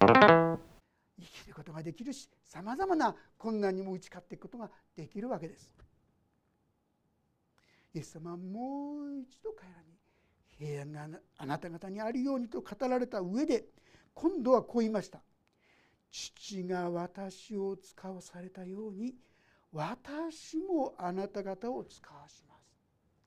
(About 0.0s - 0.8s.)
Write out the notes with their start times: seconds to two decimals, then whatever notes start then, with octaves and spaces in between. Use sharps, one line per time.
0.01 G2
0.08 A#2
0.15 C4
0.22 G#3
0.28 E3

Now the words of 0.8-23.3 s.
生きることができるしさまざまな困難にも打ち勝っていくことができるわけです。イエス様はもう一度彼らに平安があなた方にあるようにと語られた上で今度はこう言いました。父が私を使わされたように私もあなた方を使わします。